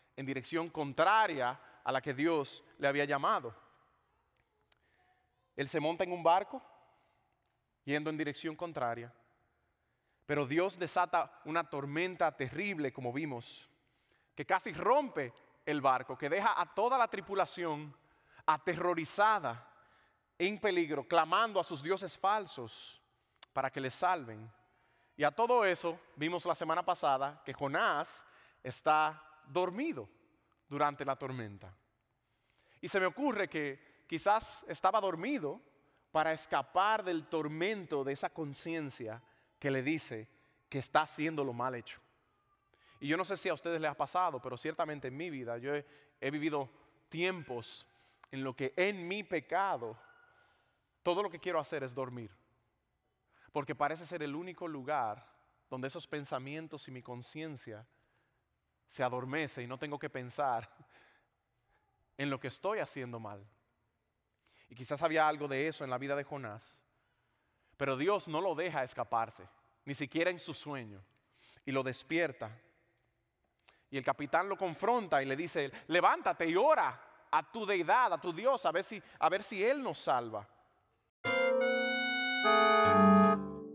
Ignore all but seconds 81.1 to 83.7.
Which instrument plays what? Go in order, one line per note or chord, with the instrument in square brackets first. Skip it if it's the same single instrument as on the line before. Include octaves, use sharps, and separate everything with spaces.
[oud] A#3 C4 B4 [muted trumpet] F5
[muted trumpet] F#5
[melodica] A3 G#4
[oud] G2
D2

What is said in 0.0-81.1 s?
en dirección contraria a la que Dios le había llamado. Él se monta en un barco yendo en dirección contraria, pero Dios desata una tormenta terrible, como vimos, que casi rompe el barco, que deja a toda la tripulación aterrorizada, en peligro, clamando a sus dioses falsos para que le salven. Y a todo eso vimos la semana pasada que Jonás está dormido durante la tormenta. Y se me ocurre que quizás estaba dormido para escapar del tormento de esa conciencia que le dice que está haciendo lo mal hecho. Y yo no sé si a ustedes les ha pasado, pero ciertamente en mi vida yo he, vivido tiempos en lo que en mi pecado todo lo que quiero hacer es dormir porque parece ser el único lugar donde esos pensamientos y mi conciencia se adormece y no tengo que pensar en lo que estoy haciendo mal. Y quizás había algo de eso en la vida de Jonás, pero Dios no lo deja escaparse, ni siquiera en su sueño, y lo despierta. Y el capitán lo confronta y le dice, levántate y ora a tu deidad, a tu Dios, a ver si, a ver si Él nos salva.